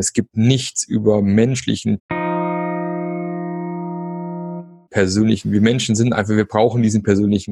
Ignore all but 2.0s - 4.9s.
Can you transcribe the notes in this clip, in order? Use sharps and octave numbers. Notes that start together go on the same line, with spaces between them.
F3 D#4